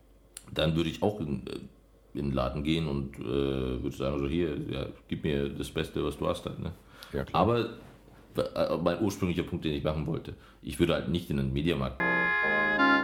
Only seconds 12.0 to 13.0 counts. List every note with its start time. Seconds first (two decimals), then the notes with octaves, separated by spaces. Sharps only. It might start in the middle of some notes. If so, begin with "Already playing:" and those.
Already playing: C2 A#2 F3 F4 G#4
12.40 D#2 D#3 G#3
12.78 C#4 F4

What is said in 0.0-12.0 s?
dann würde ich auch äh, in den Laden gehen und äh, würde sagen, also hier, ja, gib mir das Beste, was du hast halt. Ne? Ja, Aber äh, mein ursprünglicher Punkt, den ich machen wollte, ich würde halt nicht in den Mediamarkt